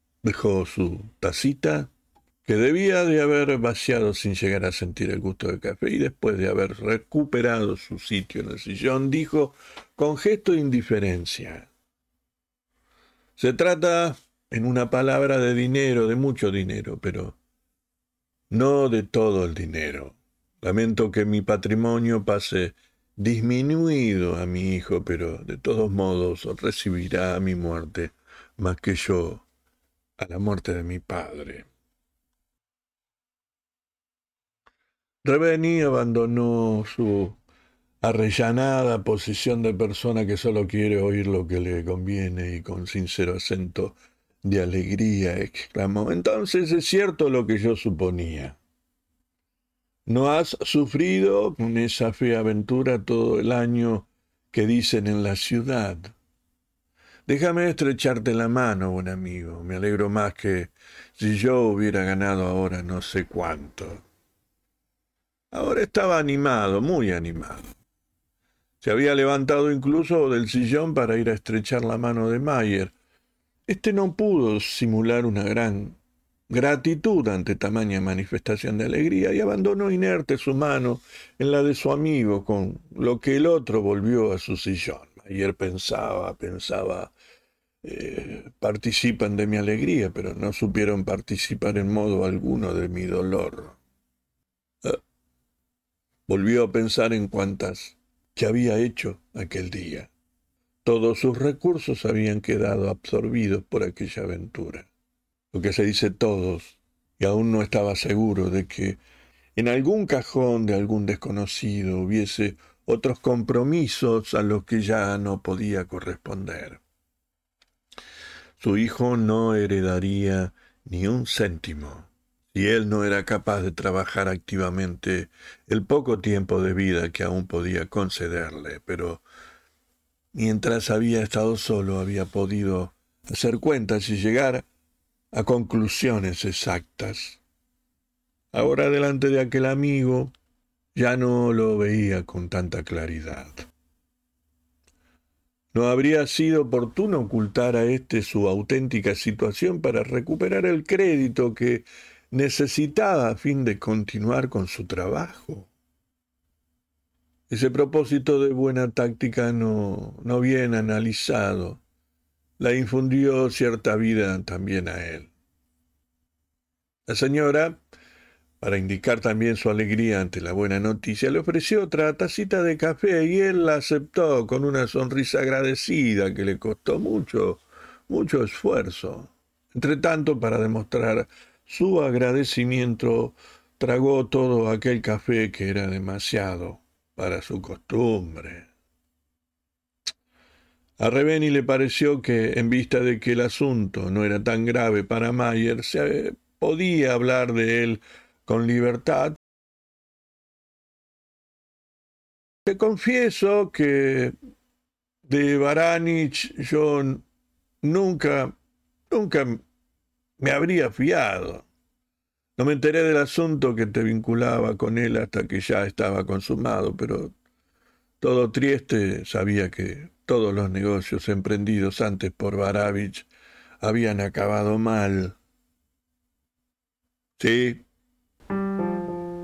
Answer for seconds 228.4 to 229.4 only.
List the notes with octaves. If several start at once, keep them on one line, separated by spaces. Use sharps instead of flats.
G3
F3
F3